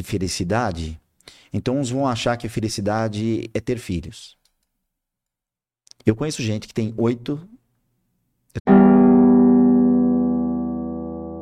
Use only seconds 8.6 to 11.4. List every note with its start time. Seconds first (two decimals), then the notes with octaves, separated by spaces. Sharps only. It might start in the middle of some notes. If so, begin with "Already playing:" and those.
8.67 E2 G3 B3 F6